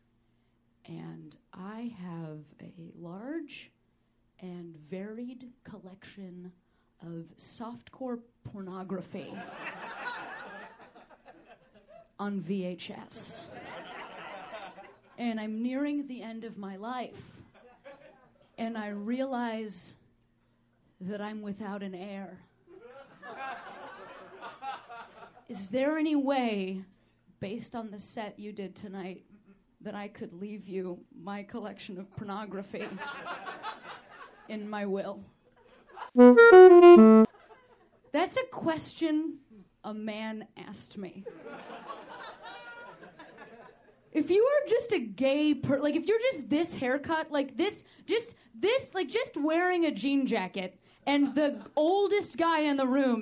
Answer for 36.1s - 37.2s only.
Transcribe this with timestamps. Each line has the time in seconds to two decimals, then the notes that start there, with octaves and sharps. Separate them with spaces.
36.18 B3
36.37 A#4
36.52 F#4
36.69 F4
36.81 F4
36.97 A3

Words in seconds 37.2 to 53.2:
That's a question a man asked me. If you are just a gay per like if you're just this haircut, like this just this like just wearing a jean jacket and the oldest guy in the room